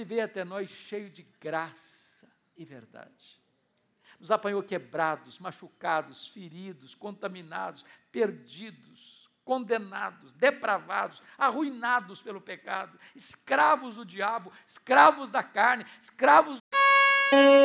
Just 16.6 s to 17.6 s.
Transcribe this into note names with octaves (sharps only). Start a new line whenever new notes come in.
C#5
C#4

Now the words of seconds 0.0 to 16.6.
veio até nós cheio de graça e verdade nos apanhou quebrados, machucados, feridos, contaminados, perdidos, condenados, depravados, arruinados pelo pecado, escravos do diabo, escravos da carne, escravos